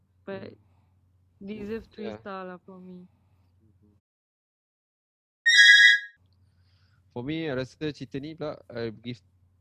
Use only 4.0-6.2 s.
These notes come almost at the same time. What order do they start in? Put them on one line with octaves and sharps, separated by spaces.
A#6 B6 G#6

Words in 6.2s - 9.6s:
For me, I rasa cerita ni pula I give